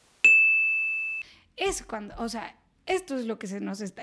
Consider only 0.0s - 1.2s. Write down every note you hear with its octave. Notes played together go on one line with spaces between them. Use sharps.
E7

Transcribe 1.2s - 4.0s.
es cuando, o sea, esto es lo que se nos está.